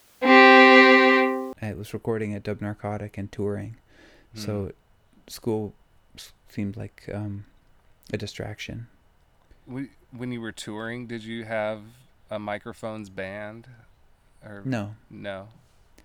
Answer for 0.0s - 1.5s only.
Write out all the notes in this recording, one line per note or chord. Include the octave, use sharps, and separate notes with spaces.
C4 G4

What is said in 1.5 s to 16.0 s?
I was recording at Dub Narcotic and touring, so school seemed like um, a distraction. When you were touring, did you have a microphones band? Or No, no.